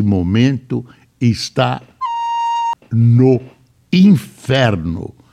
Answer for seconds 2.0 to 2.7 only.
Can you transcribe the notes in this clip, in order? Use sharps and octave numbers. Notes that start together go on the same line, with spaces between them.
C6
A#5